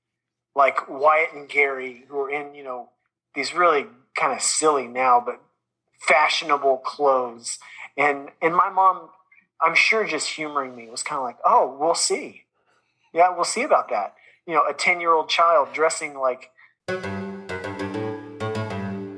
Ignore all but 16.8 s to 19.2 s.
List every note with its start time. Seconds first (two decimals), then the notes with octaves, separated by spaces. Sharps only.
16.88 F#3
17.03 G2
17.49 F#2
17.64 G2
17.79 G2
17.94 A2
18.40 A2
18.55 A2
18.70 G2